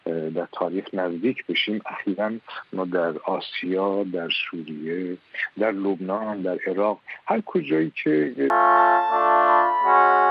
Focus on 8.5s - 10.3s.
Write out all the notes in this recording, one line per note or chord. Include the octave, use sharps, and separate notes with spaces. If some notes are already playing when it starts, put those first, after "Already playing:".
Already playing: A3 C#4 F4
A5
A3 D4 F4
B5
G#3 C#4 F#4